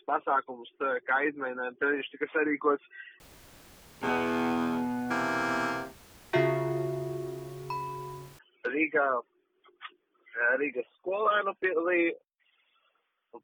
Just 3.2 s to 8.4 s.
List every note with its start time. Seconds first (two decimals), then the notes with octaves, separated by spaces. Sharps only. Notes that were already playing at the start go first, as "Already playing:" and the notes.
4.03 E2 B2 B3
5.11 C3 E3 A#3
6.33 C#3 F4 F#4 E5 C7
7.70 B5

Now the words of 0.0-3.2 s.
pasākums, kā izmēģinājuma treniņš tika sarīkots